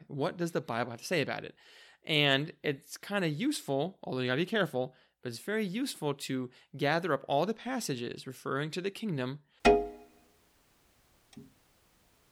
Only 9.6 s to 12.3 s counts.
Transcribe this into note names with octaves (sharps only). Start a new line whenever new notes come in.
B3 D#4 G#4 D#5 F5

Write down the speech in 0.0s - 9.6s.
What does the Bible have to say about it? And it's kind of useful, although you gotta be careful, but it's very useful to gather up all the passages referring to the kingdom